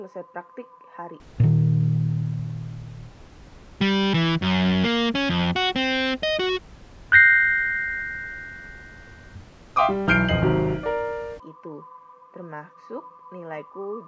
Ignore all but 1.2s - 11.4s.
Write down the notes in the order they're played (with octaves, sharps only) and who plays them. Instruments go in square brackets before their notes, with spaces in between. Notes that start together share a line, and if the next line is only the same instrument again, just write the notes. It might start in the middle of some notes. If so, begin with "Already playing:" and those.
[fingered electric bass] A#2 D#3
[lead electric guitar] G3
E3
F#2
A#3
C#4
F2
F#4
C4
D#5
F#4
[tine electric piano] F#6 G6 A#6 C7
[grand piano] E5 F5 G5 C6 D6 D#6
G3
B1 E3 F6 G6 C7 D7
E1 F2 D#5 C7 F#7
G#1 C3 F#3
A#4 D5